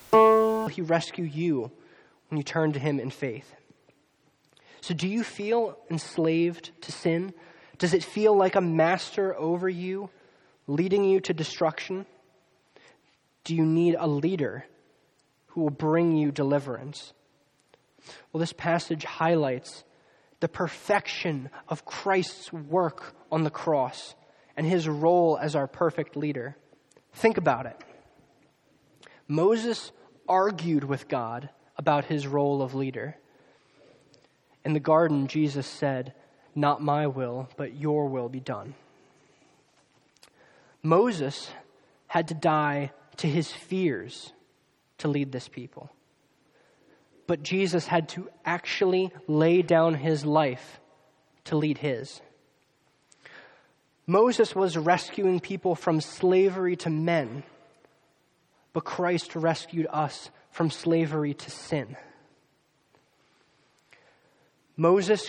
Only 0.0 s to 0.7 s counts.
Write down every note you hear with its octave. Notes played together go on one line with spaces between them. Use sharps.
A3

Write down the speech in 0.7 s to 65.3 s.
he rescue you when you turn to him in faith. So, do you feel enslaved to sin? Does it feel like a master over you, leading you to destruction? Do you need a leader who will bring you deliverance. Well, this passage highlights the perfection of Christ's work on the cross and his role as our perfect leader. Think about it. Moses argued with God about his role of leader. In the garden, Jesus said, Not my will, but your will be done. Moses had to die to his fears to lead this people. But Jesus had to actually lay down his life to lead his. Moses was rescuing people from slavery to men, but Christ rescued us from slavery to sin. Moses